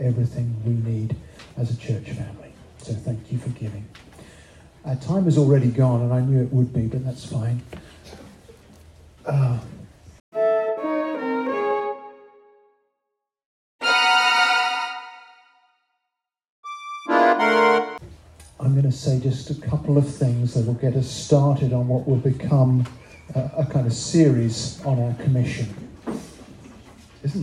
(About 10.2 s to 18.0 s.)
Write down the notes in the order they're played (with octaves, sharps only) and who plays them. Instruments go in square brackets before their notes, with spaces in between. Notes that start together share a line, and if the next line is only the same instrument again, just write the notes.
[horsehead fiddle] A4 E5
D#4 C#5
C4 A#4
G#4 C#5
[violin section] F#5 A#5 B5 D#6 F6
[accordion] D6
G#3 A#3 B3 D4 E4 F4
D3 A3 A#4 F#5 C6